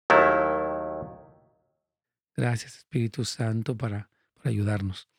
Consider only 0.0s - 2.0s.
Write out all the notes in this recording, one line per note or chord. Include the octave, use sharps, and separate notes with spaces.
D#2 D#3 F#3 A3 E4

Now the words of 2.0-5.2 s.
Gracias, Espíritu Santo, para, para ayudarnos.